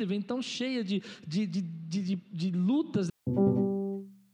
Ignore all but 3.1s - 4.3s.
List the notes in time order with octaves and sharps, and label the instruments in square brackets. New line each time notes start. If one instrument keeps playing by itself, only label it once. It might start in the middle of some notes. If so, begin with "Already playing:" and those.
[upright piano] B2
G3
B2
G3